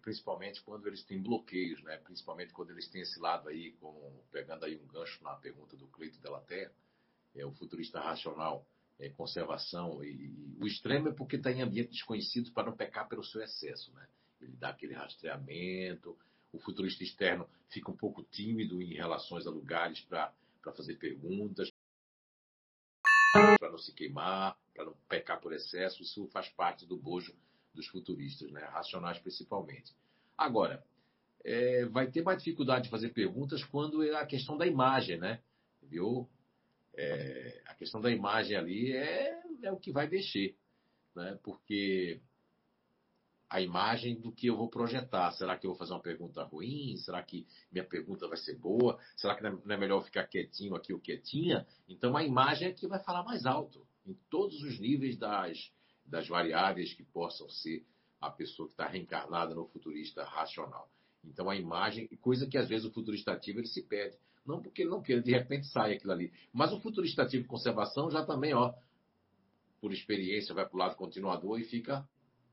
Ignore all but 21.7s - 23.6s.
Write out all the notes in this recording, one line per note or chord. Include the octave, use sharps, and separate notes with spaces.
C#6 A6 E7
G#3 G#4 A4